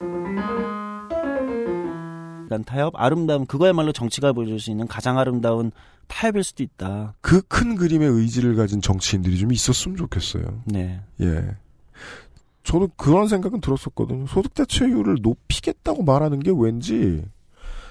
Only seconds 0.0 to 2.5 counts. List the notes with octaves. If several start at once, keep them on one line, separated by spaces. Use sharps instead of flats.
F3
F3
G3
G#3
A#3
G#3
E4
C#4
C4
A#3
F3
E3